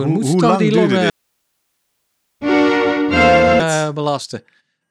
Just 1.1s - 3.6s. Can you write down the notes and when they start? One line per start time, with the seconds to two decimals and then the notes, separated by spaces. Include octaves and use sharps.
2.44 D4 F#4 A#4
3.09 E2 A#3 A4 C5 F5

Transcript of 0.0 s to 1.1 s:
hoe- moet ze hoe toch lang die longen dit?